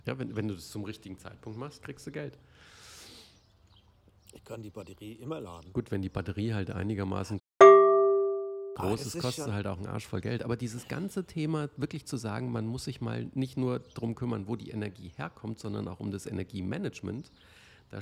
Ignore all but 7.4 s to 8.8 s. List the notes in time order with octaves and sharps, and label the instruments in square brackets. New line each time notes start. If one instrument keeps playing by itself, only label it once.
[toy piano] G4 E5 D6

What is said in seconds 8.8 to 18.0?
Aber groß es ist, ist kostet schon- halt auch einen Arsch voll Geld. Aber dieses ganze Thema, wirklich zu sagen, man muss sich mal nicht nur darum kümmern, wo die Energie herkommt, sondern auch um das Energiemanagement, da